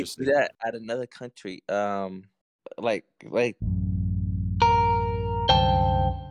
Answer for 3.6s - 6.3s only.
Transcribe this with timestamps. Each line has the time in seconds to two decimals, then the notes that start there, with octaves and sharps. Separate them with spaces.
3.62 A1 F#2
4.62 A#4
5.49 C2 F#2 D3 C5 G5 A5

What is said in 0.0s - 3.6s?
they do that at another country. Um, like like